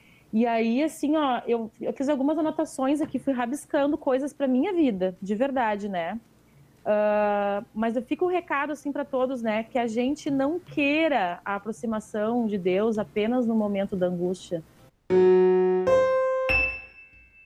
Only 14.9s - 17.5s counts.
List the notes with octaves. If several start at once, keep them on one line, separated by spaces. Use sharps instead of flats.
F#3
C5
E7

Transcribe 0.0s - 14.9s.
E aí, assim, ó, eu, eu fiz algumas anotações aqui, fui rabiscando coisas para minha vida, de verdade, né? Uh, mas eu fico um recado assim para todos, né, que a gente não queira a aproximação de Deus apenas no momento da angústia,